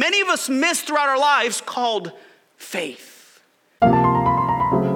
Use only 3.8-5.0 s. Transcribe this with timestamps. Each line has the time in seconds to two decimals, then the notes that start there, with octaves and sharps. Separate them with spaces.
3.82 C3 F3 A#3 F5
3.93 A5
4.04 C6
4.15 A#5
4.26 B5
4.37 C6
4.49 A#5
4.60 B5
4.71 C#3 F#3 A3 C4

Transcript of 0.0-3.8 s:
many of us miss throughout our lives called faith,